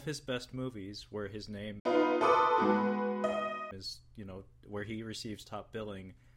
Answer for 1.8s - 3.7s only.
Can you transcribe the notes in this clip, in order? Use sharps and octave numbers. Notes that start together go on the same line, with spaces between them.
B3 D#4 F4
A4 B4 C6 D6 D#6
G#3 B3 F#4
D#5